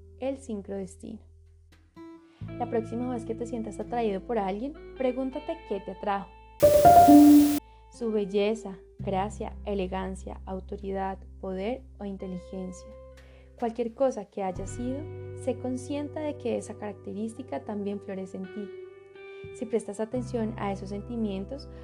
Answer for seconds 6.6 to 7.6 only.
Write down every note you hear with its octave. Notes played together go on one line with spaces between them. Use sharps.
D5
D5
F5
F5
D4